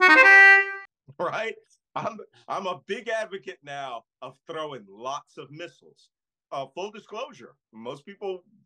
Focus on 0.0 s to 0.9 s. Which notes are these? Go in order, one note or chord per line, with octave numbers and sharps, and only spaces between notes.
F#4
D#4
C5
G4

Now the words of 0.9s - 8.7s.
Right? I'm I'm a big advocate now of throwing lots of missiles. Uh, full disclosure, most people